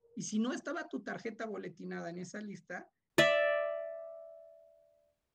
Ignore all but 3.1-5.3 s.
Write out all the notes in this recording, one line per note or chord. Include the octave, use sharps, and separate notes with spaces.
D5 E5